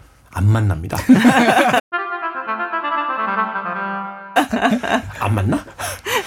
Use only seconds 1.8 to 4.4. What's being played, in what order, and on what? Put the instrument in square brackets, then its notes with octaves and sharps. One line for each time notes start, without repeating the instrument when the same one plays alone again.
[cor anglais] F4
G4
F4
E4
C4
A3
F4
E4
D4
E4
D4
C4
A3
G3
A3
G3
F3
G3